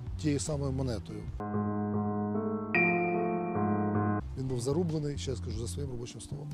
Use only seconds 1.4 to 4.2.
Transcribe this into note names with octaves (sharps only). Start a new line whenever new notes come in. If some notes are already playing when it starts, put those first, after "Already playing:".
Already playing: G#2
G#2
G#2
A3
F3 D7
A3
G#2
G#2